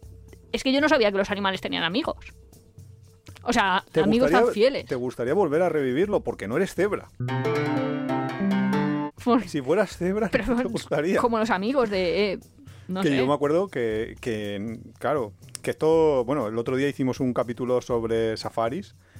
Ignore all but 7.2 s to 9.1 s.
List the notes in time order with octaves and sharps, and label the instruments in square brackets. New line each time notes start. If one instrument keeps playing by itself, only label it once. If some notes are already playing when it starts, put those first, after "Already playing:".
Already playing: [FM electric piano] B2
[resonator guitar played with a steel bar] C3
[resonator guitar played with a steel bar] E3 [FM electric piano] A4
[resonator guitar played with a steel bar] D3
C3
[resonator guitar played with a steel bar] D3 [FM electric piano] C4
[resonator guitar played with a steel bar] C3 [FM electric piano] E4
[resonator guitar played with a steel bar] B2
[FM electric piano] G3
[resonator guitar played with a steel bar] C3
[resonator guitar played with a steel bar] D3 [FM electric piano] A4